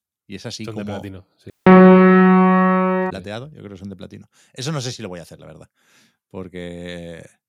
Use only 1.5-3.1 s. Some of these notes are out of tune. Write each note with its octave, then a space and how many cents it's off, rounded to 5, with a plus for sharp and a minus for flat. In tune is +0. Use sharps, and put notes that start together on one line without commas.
F#3 +5